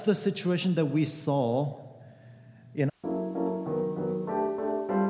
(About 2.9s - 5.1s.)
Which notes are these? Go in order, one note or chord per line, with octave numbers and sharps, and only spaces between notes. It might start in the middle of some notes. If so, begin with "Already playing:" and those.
F#3 A#3 C#4 E4 A4
F#3 A#3 C#4 E4 A4
D#3 F#3 B3
D#3 F#3 B3
A3 D4 G4
A3 D4 G4
G3 C4 F4 A4 C5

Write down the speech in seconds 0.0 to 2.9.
the situation that we saw in